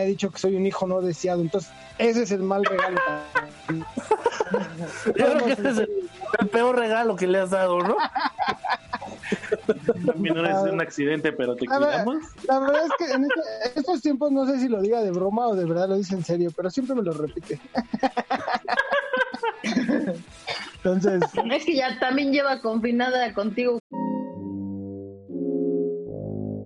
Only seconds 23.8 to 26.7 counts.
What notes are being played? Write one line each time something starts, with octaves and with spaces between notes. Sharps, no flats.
F3 G#3 C4 D4 C#5 A#5
G2
F3 C4 C#4 F4 G#4
G#1